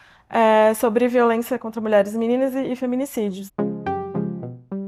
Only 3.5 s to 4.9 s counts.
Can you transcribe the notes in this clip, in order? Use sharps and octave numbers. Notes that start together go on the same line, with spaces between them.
C#3 F3 G#3
F#2 G4
C#3 F3 G#3
B2
G3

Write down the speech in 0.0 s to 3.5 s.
é, sobre violência contra mulheres meninas e, e, feminicídios.